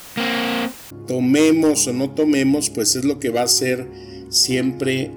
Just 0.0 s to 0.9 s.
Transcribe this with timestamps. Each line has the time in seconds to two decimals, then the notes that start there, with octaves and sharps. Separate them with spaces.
0.17 A#3 C4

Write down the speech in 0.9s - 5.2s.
tomemos o no tomemos, pues es lo que va a ser siempre